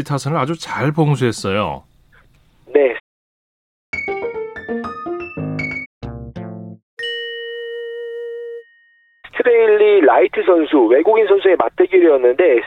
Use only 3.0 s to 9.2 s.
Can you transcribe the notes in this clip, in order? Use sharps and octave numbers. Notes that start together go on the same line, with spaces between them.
C#7
G4
A#4
A4
A6
A#3
D#6
F4
E7
G#1
C#7
C#7
C2 A#2
A2 F3
A#4 A#6 F#7